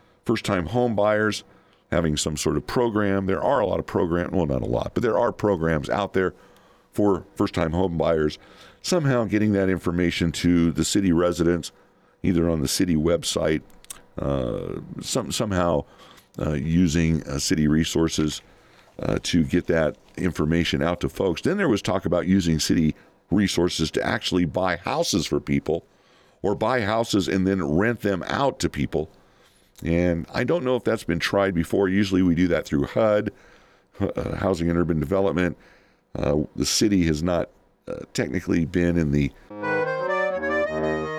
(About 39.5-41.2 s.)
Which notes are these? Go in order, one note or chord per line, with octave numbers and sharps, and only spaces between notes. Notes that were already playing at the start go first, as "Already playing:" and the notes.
Already playing: G#2
D#3 B4
C5
F#3
D5
D#2 C#5
C#5
D5
D#2 D#5
D#5
D#3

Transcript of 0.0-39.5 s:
first time home buyers having some sort of program. There are a lot of programs, well, not a lot, but there are programs out there for first time home buyers. Somehow getting that information to the city residents, either on the city website, uh, some, somehow uh, using uh, city resources uh, to get that information out to folks. Then there was talk about using city resources to actually buy houses for people or buy houses and then rent them out to people. And I don't know if that's been tried before. Usually we do that through HUD, uh, Housing and Urban Development. Uh, the city has not uh, technically been in the